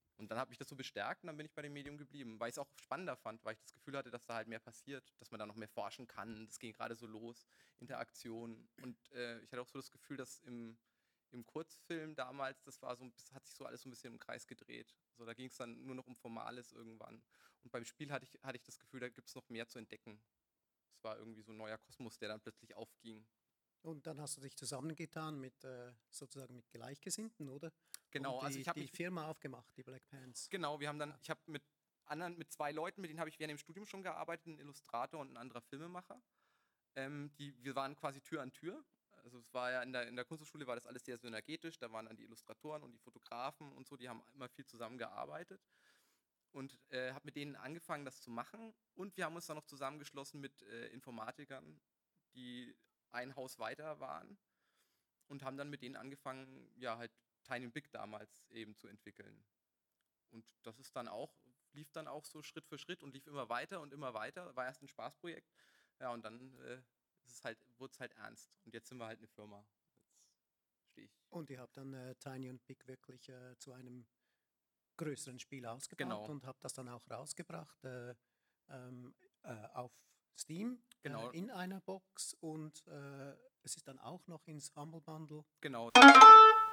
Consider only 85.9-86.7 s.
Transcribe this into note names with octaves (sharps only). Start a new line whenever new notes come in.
B3
C#4
F5
C4
A4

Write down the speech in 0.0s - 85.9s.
Und dann habe ich das so bestärkt und dann bin ich bei dem Medium geblieben, weil ich es auch spannender fand, weil ich das Gefühl hatte, dass da halt mehr passiert, dass man da noch mehr forschen kann. Das ging gerade so los, Interaktion. Und äh, ich hatte auch so das Gefühl, dass im, im Kurzfilm damals, das war so, das hat sich so alles so ein bisschen im Kreis gedreht. So, da ging es dann nur noch um Formales irgendwann. Und beim Spiel hatte ich, hatte ich das Gefühl, da gibt es noch mehr zu entdecken. Es war irgendwie so ein neuer Kosmos, der dann plötzlich aufging. Und dann hast du dich zusammengetan mit äh, sozusagen mit Gleichgesinnten, oder? Genau, die, also ich habe die Firma aufgemacht, die Black Pants. Genau, wir haben dann, ich habe mit anderen, mit zwei Leuten, mit denen habe ich während dem Studium schon gearbeitet, ein Illustrator und ein anderer Filmemacher. Ähm, die, wir waren quasi Tür an Tür. Also es war ja in der, in der Kunsthochschule war das alles sehr synergetisch. Da waren dann die Illustratoren und die Fotografen und so, die haben immer viel zusammengearbeitet und äh, habe mit denen angefangen, das zu machen. Und wir haben uns dann noch zusammengeschlossen mit äh, Informatikern, die ein Haus weiter waren und haben dann mit denen angefangen, ja, halt Tiny Big damals eben zu entwickeln. Und das ist dann auch, lief dann auch so Schritt für Schritt und lief immer weiter und immer weiter. War erst ein Spaßprojekt. Ja, und dann äh, halt, wurde es halt ernst. Und jetzt sind wir halt eine Firma. Jetzt stehe ich. Und ihr habt dann äh, Tiny und Big wirklich äh, zu einem größeren Spiel ausgebaut genau. und habe das dann auch rausgebracht äh, ähm, äh, auf Steam genau. äh, in einer Box und äh, es ist dann auch noch ins Humble Bundle genau,